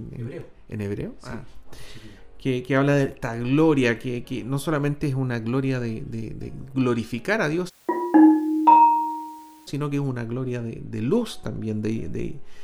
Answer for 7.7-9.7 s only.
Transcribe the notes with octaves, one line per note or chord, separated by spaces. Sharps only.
F4
D#4
A#5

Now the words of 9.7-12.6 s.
sino que es una gloria de, luz también, de,